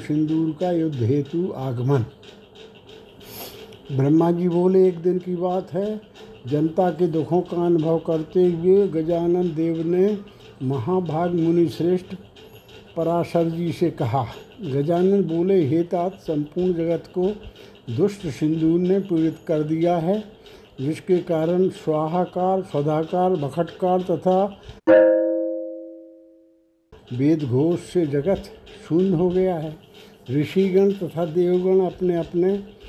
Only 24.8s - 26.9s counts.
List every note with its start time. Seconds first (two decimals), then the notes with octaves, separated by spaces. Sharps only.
24.87 E4 C5 D5 D#5